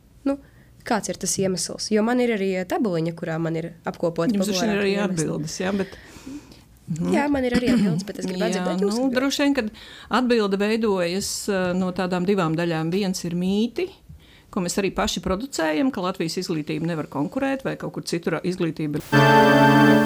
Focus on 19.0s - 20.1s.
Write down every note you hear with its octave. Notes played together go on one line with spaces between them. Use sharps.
C#3 A3 D4 A5 G6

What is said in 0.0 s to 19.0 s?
Nu, kāds ir tas iemesls? Jo man ir arī tabuliņa, kurā man ir apkopota Jums ir arī atbildes, jā, bet... Mm. Jā, man ir arī atbildes, bet es gribu atdzirdēt jūsu. Nu, droši vien, kad atbilde veidojas no tādām divām daļām. Viens ir mīti, ko mēs arī paši producējam, ka Latvijas izglītība nevar konkurēt vai kaut kur citur izglītība